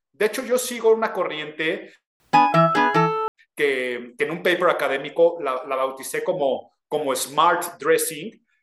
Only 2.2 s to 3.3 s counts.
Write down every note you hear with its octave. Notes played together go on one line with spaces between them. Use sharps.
B3 D4 G#5
E3 E5
B3 D4 G#4
E3 A4